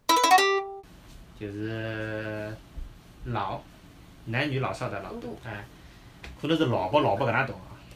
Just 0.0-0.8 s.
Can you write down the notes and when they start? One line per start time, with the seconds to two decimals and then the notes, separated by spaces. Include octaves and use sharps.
0.09 E4
0.16 B4
0.24 E4
0.31 F#4
0.38 G4